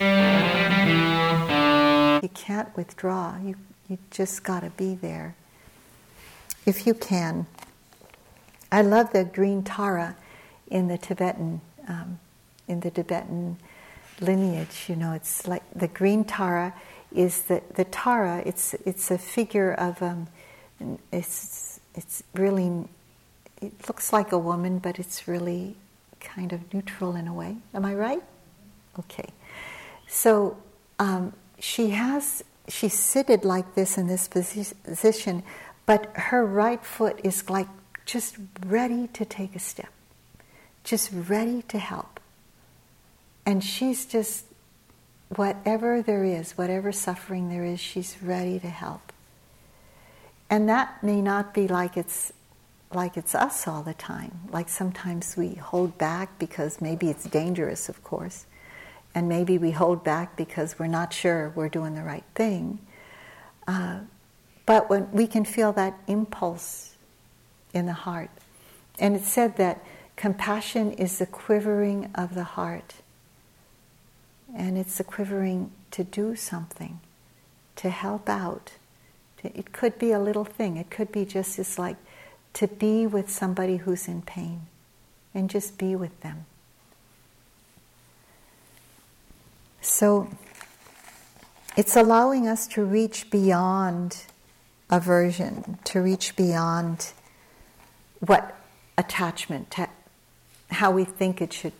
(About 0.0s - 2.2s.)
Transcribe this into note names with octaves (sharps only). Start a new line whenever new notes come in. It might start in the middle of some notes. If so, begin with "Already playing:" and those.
Already playing: G3
D3
E3
F3
G3
G3
E3
D3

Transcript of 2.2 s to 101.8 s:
you can't withdraw, you, you just got to be there. If you can. I love the green Tara in the Tibetan, um, in the Tibetan lineage. You know, it's like the green Tara is the, the Tara, it's, it's a figure of, um, it's, it's really, it looks like a woman, but it's really kind of neutral in a way. Am I right? Okay. So um, she has, she's seated like this in this position, but her right foot is like just ready to take a step, just ready to help. And she's just, whatever there is, whatever suffering there is, she's ready to help. And that may not be like it's like it's us all the time. Like sometimes we hold back because maybe it's dangerous, of course, and maybe we hold back because we're not sure we're doing the right thing. Uh, but when we can feel that impulse in the heart, and it's said that compassion is the quivering of the heart. and it's the quivering to do something, to help out. It could be a little thing. It could be just as like to be with somebody who's in pain and just be with them. So it's allowing us to reach beyond aversion, to reach beyond what attachment, how we think it should